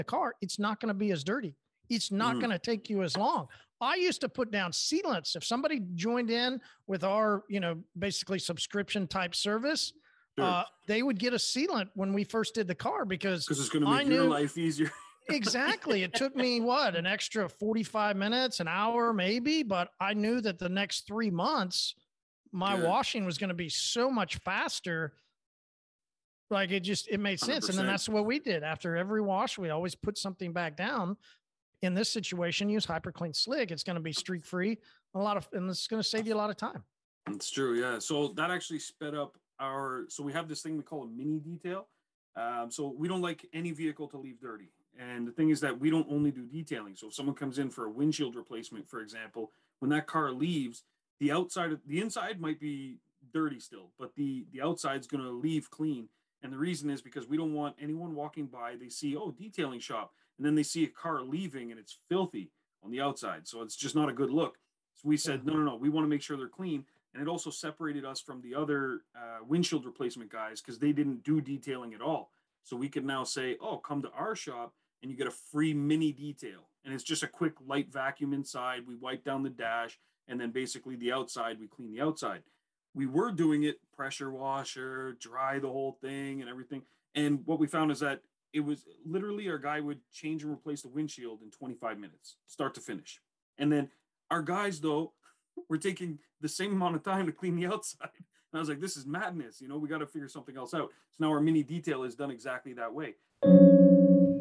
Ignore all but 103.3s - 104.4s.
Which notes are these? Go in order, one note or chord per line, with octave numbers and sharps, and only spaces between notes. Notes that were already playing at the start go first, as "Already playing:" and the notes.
F3 F#3 C#4 D4 C5 C#5